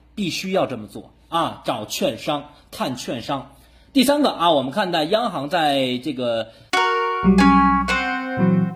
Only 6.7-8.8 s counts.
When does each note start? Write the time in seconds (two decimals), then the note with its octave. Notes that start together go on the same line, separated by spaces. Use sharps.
6.73 F#4 A#4
7.23 B1 F#3 G3
7.38 C#4 G#5
7.88 C4 C5 F#5
8.37 A#2 E3 F#3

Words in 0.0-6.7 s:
必须要这么做啊！找券商，看券商。第三个啊，我们看到央行在这个